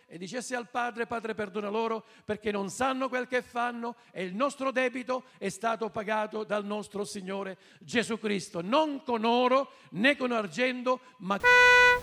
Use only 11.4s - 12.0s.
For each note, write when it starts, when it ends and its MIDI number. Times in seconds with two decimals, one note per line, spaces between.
11.45 11.93 71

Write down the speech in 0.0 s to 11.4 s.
e dicesse al Padre, Padre perdona loro perché non sanno quel che fanno e il nostro debito è stato pagato dal nostro Signore Gesù Cristo, non con oro né con argento, ma